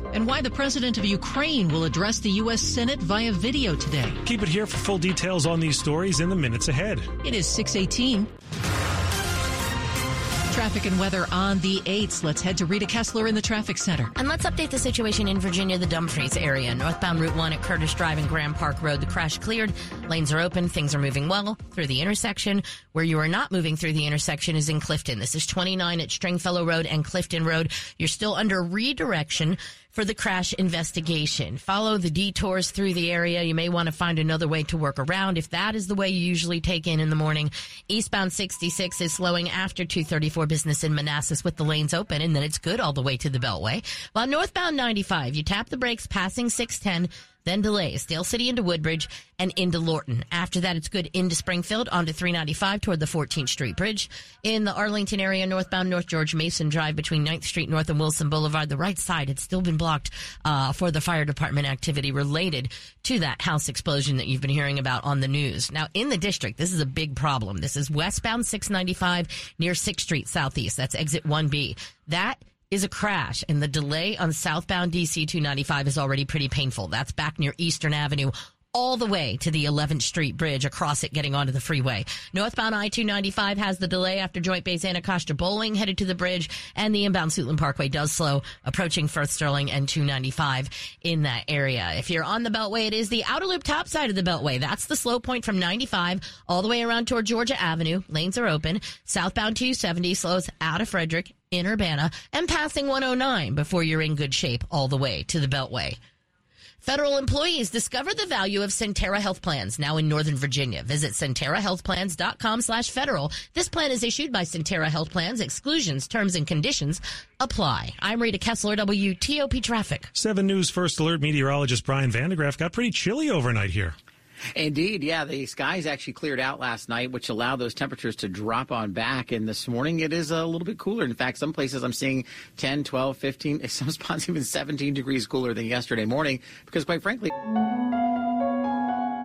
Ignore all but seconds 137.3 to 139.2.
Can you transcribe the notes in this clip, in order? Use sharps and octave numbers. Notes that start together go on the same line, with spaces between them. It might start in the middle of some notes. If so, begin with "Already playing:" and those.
Already playing: C#5 A5
A3
F#5
B3
F5
F5
C#5
G#5
F#5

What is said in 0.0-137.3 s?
And why the president of Ukraine will address the U.S. Senate via video today. Keep it here for full details on these stories in the minutes ahead. It is 618. Traffic and weather on the 8th. Let's head to Rita Kessler in the traffic center. And let's update the situation in Virginia, the Dumfries area. Northbound Route 1 at Curtis Drive and Graham Park Road. The crash cleared. Lanes are open. Things are moving well through the intersection. Where you are not moving through the intersection is in Clifton. This is 29 at Stringfellow Road and Clifton Road. You're still under redirection for the crash investigation. Follow the detours through the area. You may want to find another way to work around if that is the way you usually take in in the morning. Eastbound 66 is slowing after 234 business in Manassas with the lanes open and then it's good all the way to the Beltway. While northbound 95, you tap the brakes passing 610 then delays Dale City into Woodbridge and into Lorton. After that, it's good into Springfield onto 395 toward the 14th Street Bridge. In the Arlington area, northbound North George Mason Drive between 9th Street North and Wilson Boulevard, the right side had still been blocked uh, for the fire department activity related to that house explosion that you've been hearing about on the news. Now, in the district, this is a big problem. This is westbound 695 near 6th Street Southeast. That's exit 1B. That is a crash and the delay on southbound DC 295 is already pretty painful. That's back near Eastern Avenue all the way to the 11th Street Bridge across it getting onto the freeway. Northbound I-295 has the delay after Joint Base Anacostia Bolling headed to the bridge and the inbound Suitland Parkway does slow approaching Firth Sterling and 295 in that area. If you're on the Beltway, it is the outer loop top side of the Beltway. That's the slow point from 95 all the way around toward Georgia Avenue. Lanes are open. Southbound 270 slows out of Frederick in Urbana and passing 109 before you're in good shape all the way to the Beltway. Federal employees discover the value of Sentara Health Plans now in Northern Virginia. Visit SentaraHealthPlans.com slash federal. This plan is issued by Sentara Health Plans. Exclusions, terms, and conditions apply. I'm Rita Kessler, WTOP Traffic. 7 News First Alert meteorologist Brian van de Graaff got pretty chilly overnight here. Indeed, yeah. The skies actually cleared out last night, which allowed those temperatures to drop on back. And this morning it is a little bit cooler. In fact, some places I'm seeing 10, 12, 15, some spots even 17 degrees cooler than yesterday morning because quite frankly,